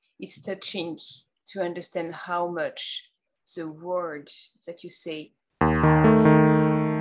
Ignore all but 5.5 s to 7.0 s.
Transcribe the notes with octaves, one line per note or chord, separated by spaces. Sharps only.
D#2
D#3
A3
D#3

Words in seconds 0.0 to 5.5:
it's touching to understand how much the word that you say,